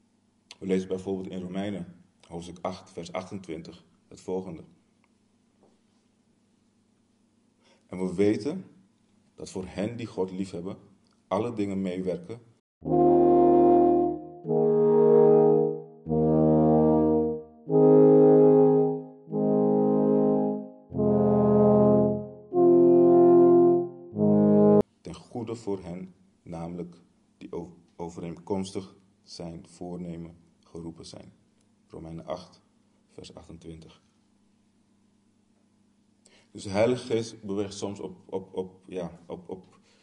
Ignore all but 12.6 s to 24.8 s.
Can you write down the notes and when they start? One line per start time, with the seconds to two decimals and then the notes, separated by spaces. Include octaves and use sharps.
12.84 D#2 D#3 C4 F4
14.46 D#3 A#3 G#4
16.08 D#2 D#3 A#3
17.69 D#3 C4 G#4
19.30 D#3 G#3 C4 G#4
20.92 F2 C3 G#3
22.53 C3 F3 C4 F4
24.15 G#2 D#3 G#3